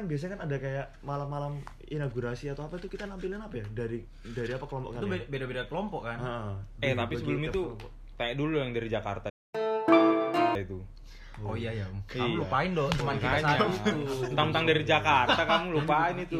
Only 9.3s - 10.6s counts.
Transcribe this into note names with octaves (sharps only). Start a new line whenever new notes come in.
A3
C3 A3 E4 D6
A#2 D#4 F4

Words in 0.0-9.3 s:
biasanya kan ada kayak malam-malam inaugurasi atau apa tuh kita nampilin apa ya? Dari dari apa kelompok itu kalian? beda beda kelompok kan? Ah, eh tapi sebelum itu kelompok. kayak dulu yang dari Jakarta